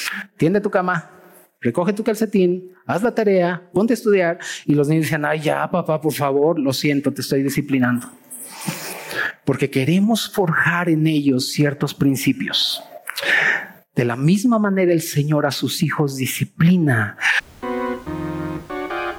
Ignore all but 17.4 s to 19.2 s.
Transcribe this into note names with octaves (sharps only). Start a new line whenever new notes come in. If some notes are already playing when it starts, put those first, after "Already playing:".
B3 C4 F#4
F2 D#3
D4 F#4 C#5
F4 G#4 D5 D#5 F#5 G5